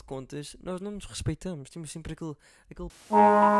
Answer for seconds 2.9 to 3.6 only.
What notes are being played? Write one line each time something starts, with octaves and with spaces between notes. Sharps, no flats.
G#3 A#5
C6
B5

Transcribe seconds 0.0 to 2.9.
contas nós não nos respeitamos. Temos sempre aquele, aquele